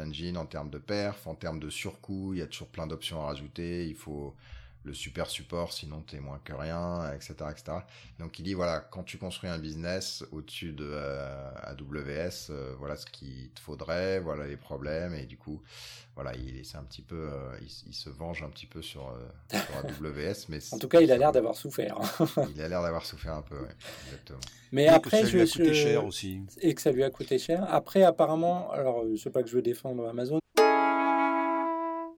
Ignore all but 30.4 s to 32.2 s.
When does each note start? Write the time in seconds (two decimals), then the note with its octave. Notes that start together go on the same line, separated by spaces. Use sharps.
30.57 C#4 E4 G#4 A4 D#5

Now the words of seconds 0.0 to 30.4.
Engine en termes de perf, en termes de surcoût. Il y a toujours plein d'options à rajouter. Il faut le super support, sinon t'es moins que rien, etc., etc. Donc il dit voilà, quand tu construis un business au-dessus de euh, AWS, euh, voilà ce qu'il te faudrait, voilà les problèmes et du coup, voilà, il c'est un petit peu, euh, il, il se venge un petit peu sur, euh, sur AWS, mais En tout cas, il a l'air d'avoir souffert. il a l'air d'avoir souffert un peu, ouais, exactement. Mais Et que après, ça je, lui a coûté je- cher aussi. et que ça lui a coûté cher. Après, apparemment, alors je sais pas que je veux défendre Amazon,